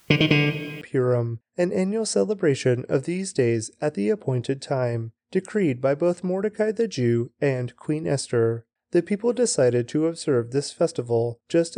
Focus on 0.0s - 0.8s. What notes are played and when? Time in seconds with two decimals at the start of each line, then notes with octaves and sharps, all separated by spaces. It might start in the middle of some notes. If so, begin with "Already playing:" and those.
0.10 D3
0.20 D#3
0.31 D3